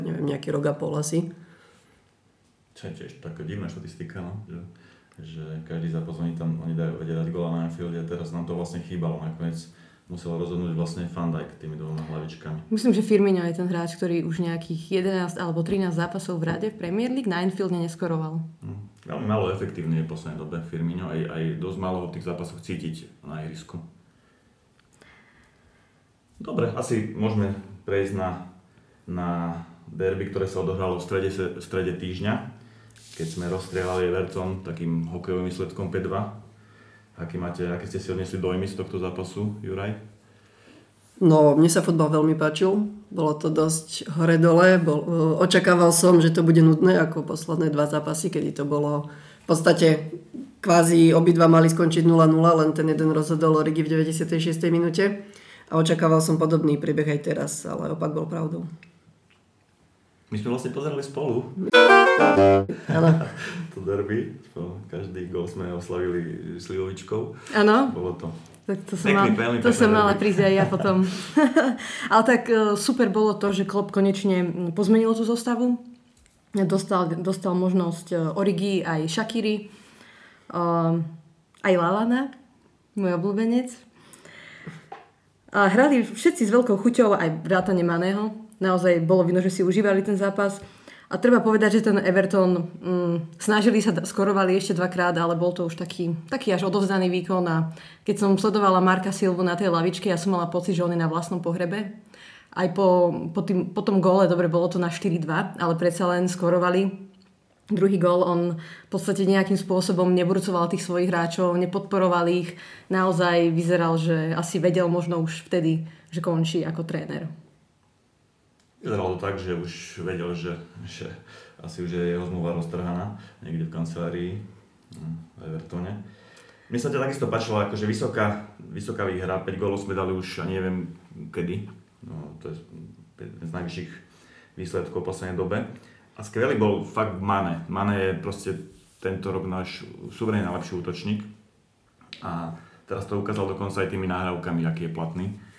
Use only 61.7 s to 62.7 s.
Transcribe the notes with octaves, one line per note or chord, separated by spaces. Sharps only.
A#3 D4 E4 A#4 B4
A#3 F4 G4
F#4 A#4 C5
D#3 G#3 A#3 C4 D4
G2